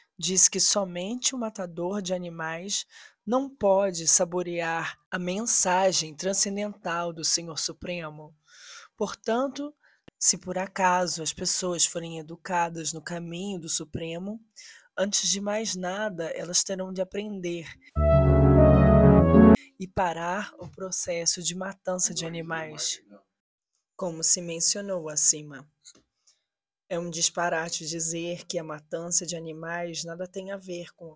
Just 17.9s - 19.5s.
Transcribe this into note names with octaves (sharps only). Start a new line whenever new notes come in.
D2 E5
C#3 F#3
D2
C#3 F#3
D2 D#5
C#3 F#3
D2
C#3 F#3
E2 C#5
C#3 F#3 A3